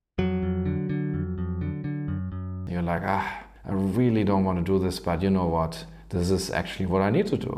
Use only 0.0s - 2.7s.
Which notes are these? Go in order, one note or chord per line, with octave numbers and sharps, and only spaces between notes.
F2 F#3
F2
D3
D3
F2
F2
D3
D3
F#2
F#2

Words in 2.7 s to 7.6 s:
You're like, ah, I really don't want to do this, but you know what? This is actually what I need to do.